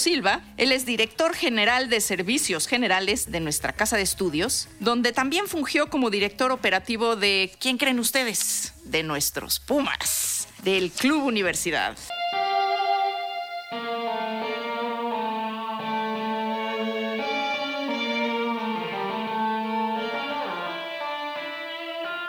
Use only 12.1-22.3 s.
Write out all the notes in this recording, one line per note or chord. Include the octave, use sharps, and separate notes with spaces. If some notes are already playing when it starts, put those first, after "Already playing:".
Already playing: F5
G4
F5
A#3 F5
A3
A#3 D5
A3
A3 D5
A3
C#5
C#4 D5
C#4
A#3 D5
A#4
A3 A#4
F3
G3
A3
A3
A#4
A#3 D5
C#4
D4 D5
F3
E4
D4
E4
F4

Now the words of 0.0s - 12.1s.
Silva. Él es director general de Servicios Generales de nuestra Casa de Estudios, donde también fungió como director operativo de, ¿quién creen ustedes? De nuestros Pumas del Club Universidad.